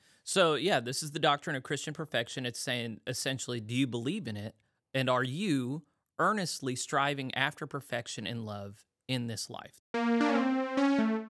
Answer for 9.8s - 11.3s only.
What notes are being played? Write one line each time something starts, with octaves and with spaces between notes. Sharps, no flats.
A#3
D4
C#4
C4
C#4
A3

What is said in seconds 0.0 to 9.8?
So, yeah, this is the doctrine of Christian perfection. It's saying essentially, do you believe in it? And are you earnestly striving after perfection in love in this life?